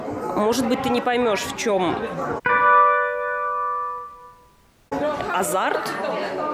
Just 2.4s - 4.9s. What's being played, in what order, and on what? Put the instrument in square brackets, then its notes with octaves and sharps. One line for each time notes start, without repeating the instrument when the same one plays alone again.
[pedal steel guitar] B4 D5